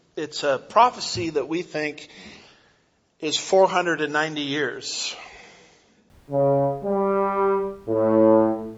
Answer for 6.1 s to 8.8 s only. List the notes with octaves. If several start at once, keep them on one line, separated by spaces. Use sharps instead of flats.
C#3
G3
A2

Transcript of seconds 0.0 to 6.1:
It's a prophecy that we think is 490 years.